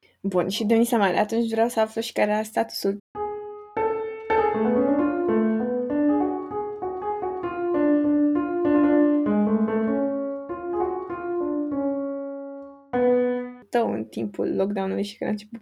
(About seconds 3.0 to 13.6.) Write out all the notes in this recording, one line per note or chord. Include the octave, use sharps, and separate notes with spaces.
G#4
A4
A4
G#4
A3
B3
C#4
D4
F4
A3
B3
D4
G#4
F#4
G#4
F#4
G#4
F#4
F4
D4
D4
F4
D4
F4
D4
G#3
A3
A3
C#4
F4
G#4
F#4
F4
D4
C#4
B3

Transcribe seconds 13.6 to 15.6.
tău în timpul lockdown-ului și când a început